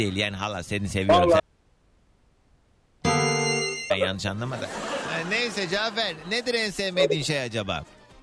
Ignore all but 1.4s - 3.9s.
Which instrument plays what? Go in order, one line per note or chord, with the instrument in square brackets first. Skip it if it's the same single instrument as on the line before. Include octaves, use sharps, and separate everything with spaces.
[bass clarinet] D3 [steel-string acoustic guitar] A#3 [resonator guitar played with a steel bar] B3 G4 A4 [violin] C7 F7